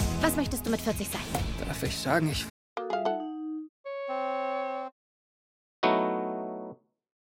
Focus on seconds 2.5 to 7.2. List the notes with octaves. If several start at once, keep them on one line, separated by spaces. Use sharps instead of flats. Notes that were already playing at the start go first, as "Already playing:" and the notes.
A#3 F#4 A4 D#6
G3 F4 G#4 E5 F5
D#4 A4 F#5
D#4
C#5
C4
F#3 A3 B3 D#4 E4 F#4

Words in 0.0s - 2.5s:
Was möchtest du mit 40 sein? Darf ich sagen, ich